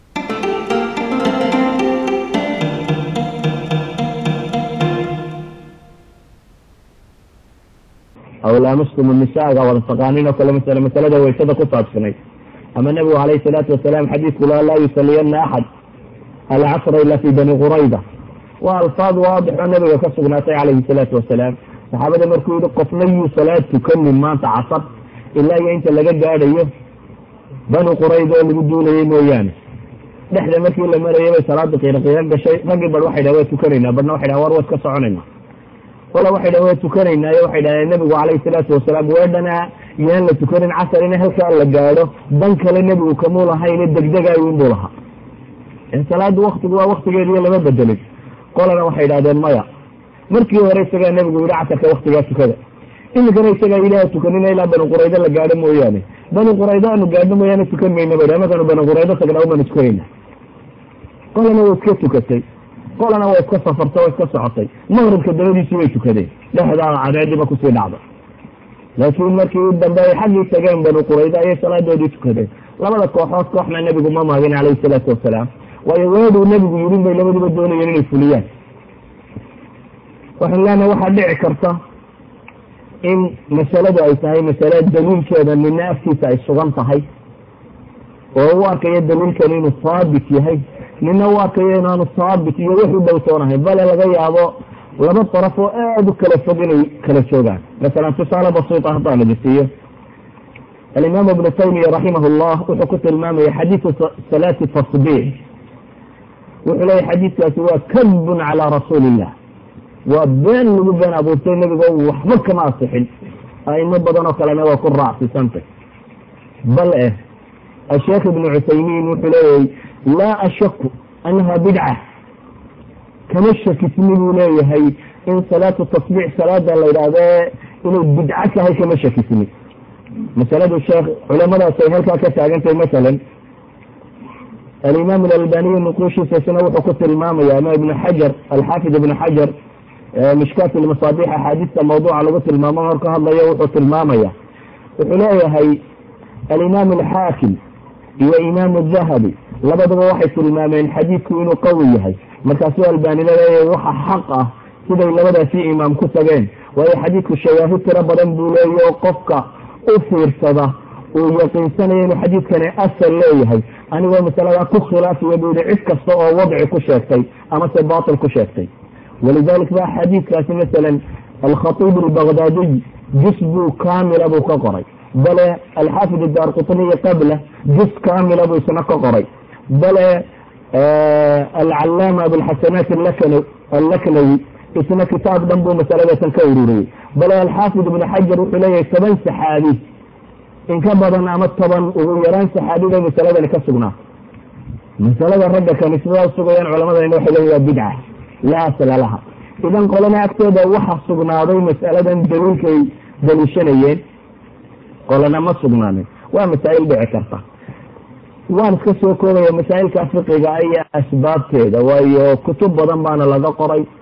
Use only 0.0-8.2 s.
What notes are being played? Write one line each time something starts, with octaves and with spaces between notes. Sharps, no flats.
D4
A3
G4
A#3 G4
D4
C4
A#3
A3 C4
A#3
C4 D4
G4
G4
A3 D4
D#3
D#3
A#3
D#3
D#3
A#3
D#3
A#3
D#3 F4